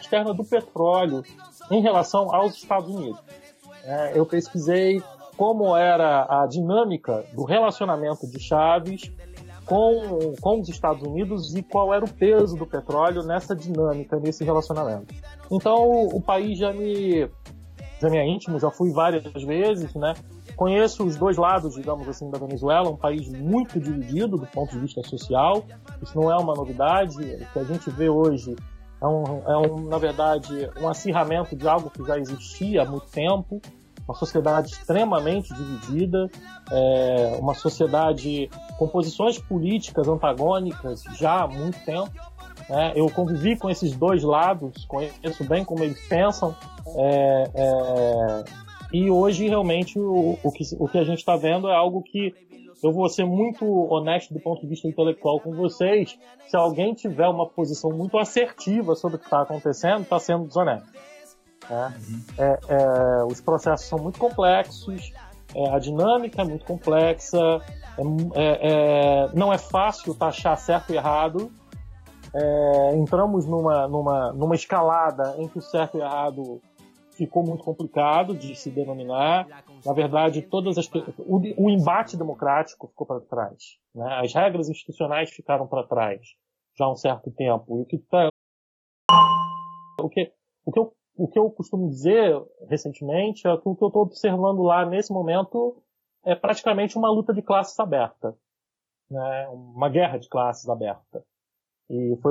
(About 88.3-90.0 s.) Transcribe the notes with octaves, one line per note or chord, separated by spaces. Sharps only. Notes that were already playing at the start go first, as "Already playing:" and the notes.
C6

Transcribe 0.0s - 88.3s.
externa do petróleo em relação aos Estados Unidos. É, eu pesquisei como era a dinâmica do relacionamento de Chaves com, com os Estados Unidos e qual era o peso do petróleo nessa dinâmica, nesse relacionamento. Então o, o país já me, já me é íntimo, já fui várias vezes, né? Conheço os dois lados, digamos assim, da Venezuela, um país muito dividido do ponto de vista social. Isso não é uma novidade. O que a gente vê hoje é, um, é um, na verdade, um acirramento de algo que já existia há muito tempo. Uma sociedade extremamente dividida, é, uma sociedade com posições políticas antagônicas já há muito tempo. É, eu convivi com esses dois lados, conheço bem como eles pensam. É, é e hoje, realmente, o, o, que, o que a gente está vendo é algo que eu vou ser muito honesto do ponto de vista intelectual com vocês. Se alguém tiver uma posição muito assertiva sobre o que está acontecendo, está sendo desonesto. Né? É, é, os processos são muito complexos, é, a dinâmica é muito complexa, é, é, é, não é fácil taxar certo e errado. entramos numa, numa, numa escalada em que o certo e errado ficou muito complicado de se denominar. Na verdade, todas as o, o embate democrático ficou para trás. Né? As regras institucionais ficaram para trás já há um certo tempo. E o que, tá,